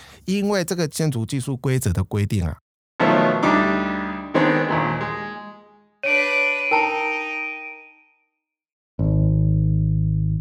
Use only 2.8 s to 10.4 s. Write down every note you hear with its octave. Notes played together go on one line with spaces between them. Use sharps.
B2 D#3 F3 F#3 A3 B3
D2 G3 D4 D#4 D6
D#3 G#3 B3 C4 D4
D#2 A#2 G#3
G#3
D4 B4 C#5 D7 D#7
D#4 A#4 G5 A5 A#5
G#1